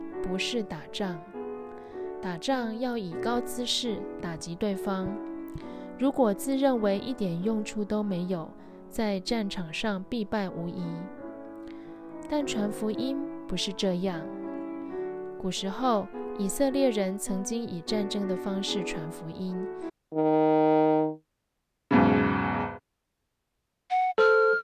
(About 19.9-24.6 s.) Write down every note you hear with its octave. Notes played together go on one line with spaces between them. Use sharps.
D#3
B1 E2 G#2 C#3
F#5
A4 C5 F6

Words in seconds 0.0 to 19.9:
不是打仗，打仗要以高姿势打击对方。如果自认为一点用处都没有，在战场上必败无疑。但传福音不是这样。古时候。以色列人曾经以战争的方式传福音，